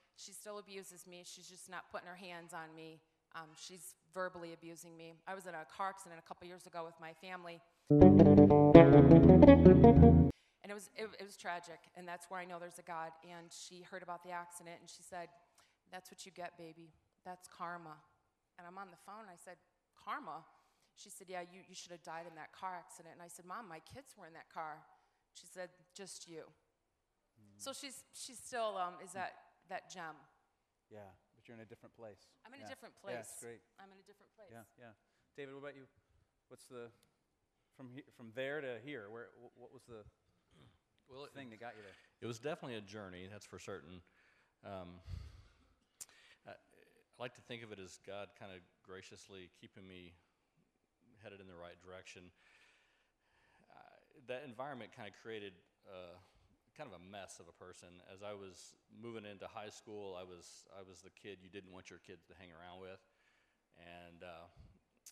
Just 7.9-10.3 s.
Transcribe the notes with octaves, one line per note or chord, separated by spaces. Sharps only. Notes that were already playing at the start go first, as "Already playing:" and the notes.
Already playing: D3
G2 F#3
E3
D3
D3
D3
C#3 E3
D3
E2
E3
E2
F#3
D4
E2 C#4
F#3
C#3
A#3
E2
A#3